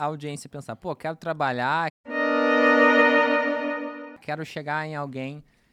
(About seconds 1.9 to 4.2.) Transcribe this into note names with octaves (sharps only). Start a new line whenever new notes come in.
B3 D4 A#4 D#5